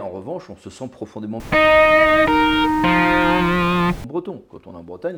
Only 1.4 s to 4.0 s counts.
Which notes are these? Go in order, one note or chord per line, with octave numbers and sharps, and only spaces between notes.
D#4 D#5
D#4 A#4
F3